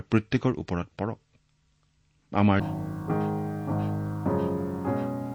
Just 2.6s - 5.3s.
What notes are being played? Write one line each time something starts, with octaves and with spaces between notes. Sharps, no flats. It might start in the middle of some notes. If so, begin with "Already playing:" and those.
Already playing: G#1 F#2 D#3
G#2 D#3 G#3
G#1 G#2 D#3
F#2 C#3 F3 G#3
B2 G#3 C#4 G#4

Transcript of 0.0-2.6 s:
প্ৰত্যেকৰ ওপৰত পৰক। আমাৰ